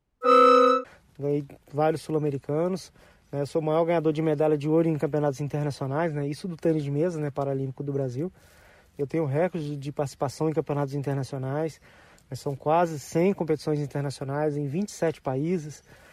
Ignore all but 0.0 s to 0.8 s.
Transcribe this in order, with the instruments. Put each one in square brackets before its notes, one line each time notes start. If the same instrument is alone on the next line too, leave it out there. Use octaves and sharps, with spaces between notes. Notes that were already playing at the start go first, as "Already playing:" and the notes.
[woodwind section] C4 B4 D#6 E6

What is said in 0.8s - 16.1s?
ganhei vários sul-americanos. Né, sou o maior ganhador de medalha de ouro em campeonatos internacionais, né, isso do tênis de mesa né, paralímpico do Brasil. Eu tenho recorde de participação em campeonatos internacionais. São quase 100 competições internacionais em 27 países.